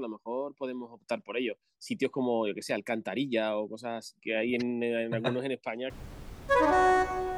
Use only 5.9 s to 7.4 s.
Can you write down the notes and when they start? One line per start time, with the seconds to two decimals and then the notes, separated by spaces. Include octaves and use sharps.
6.50 C#5
6.55 B4
6.60 D#4
6.66 D4
6.71 F#4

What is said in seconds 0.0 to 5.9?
lo mejor podemos optar por ello. Sitios como, yo que sé, Alcantarilla o cosas que hay en, en algunos en España